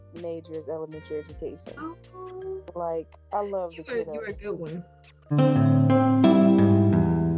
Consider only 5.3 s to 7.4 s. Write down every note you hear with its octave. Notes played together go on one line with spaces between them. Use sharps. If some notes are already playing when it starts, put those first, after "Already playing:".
Already playing: D3
C4 C5
A2
C4
G3 E4 E5
G#2
E2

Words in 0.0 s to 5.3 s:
major is elementary education. Oh, Like I love you the are, you're a good one.